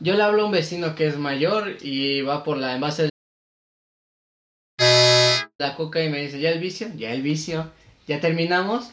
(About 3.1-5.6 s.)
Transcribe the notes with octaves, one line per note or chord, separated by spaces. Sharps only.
B2 A3 E4 G#4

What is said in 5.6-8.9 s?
la coca y me dice, ¿ya el vicio? Ya el vicio. ¿Ya terminamos?